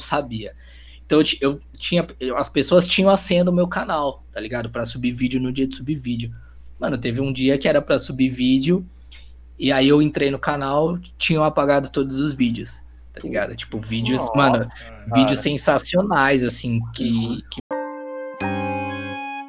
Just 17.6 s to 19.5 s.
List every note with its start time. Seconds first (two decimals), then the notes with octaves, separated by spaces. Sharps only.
17.71 D4 C5 A#5
18.41 G2 C#4 G5 G#5 A#5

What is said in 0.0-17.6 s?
sabia. Então eu, eu tinha. Eu, as pessoas tinham a senha do meu canal, tá ligado? para subir vídeo no dia de subir vídeo. Mano, teve um dia que era para subir vídeo, e aí eu entrei no canal, tinham apagado todos os vídeos, tá ligado? Tipo, vídeos, Nossa, mano, cara. vídeos sensacionais, assim, que, que